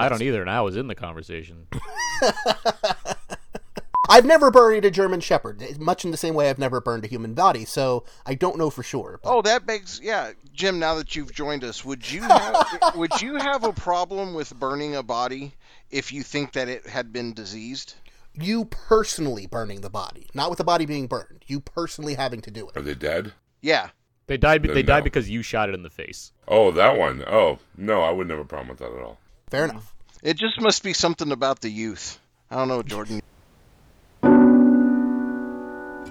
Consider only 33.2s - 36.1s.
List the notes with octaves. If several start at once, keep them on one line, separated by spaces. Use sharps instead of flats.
B3 C#4 D4 F#4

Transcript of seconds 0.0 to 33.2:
I don't either, and I was in the conversation. I I've never buried a German Shepherd, much in the same way I've never burned a human body, so I don't know for sure. but- Oh, that begs, yeah, Jim. Now that you've joined us, would you have, would you have a problem with burning a body if you think that it had been diseased? You personally burning the body, not with the body being burned. You personally having to do it. Are they dead? Yeah. They died. Then They died no. because you shot it in the face. Oh, that one. Oh, no, I wouldn't have a problem with that at all. Fair enough. It just must be something about the youth. I don't know, Jordan.